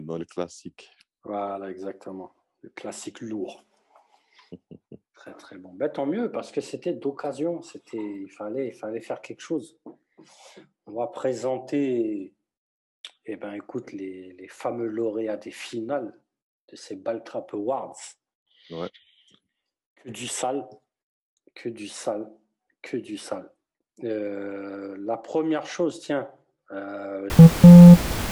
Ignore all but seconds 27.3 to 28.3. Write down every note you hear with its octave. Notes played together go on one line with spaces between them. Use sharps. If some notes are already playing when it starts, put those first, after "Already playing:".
E3
F3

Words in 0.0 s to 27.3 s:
dans le classique. Voilà, exactement. Le classique lourd. Très, très bon. Ben, tant mieux, parce que c'était d'occasion. C'était, il fallait, il fallait faire quelque chose. On va présenter, eh ben, écoute, les, les fameux lauréats des finales de ces Baltrap Awards. Ouais. Que du sale, que du sale, que du sale. Euh, la première chose, tiens, euh,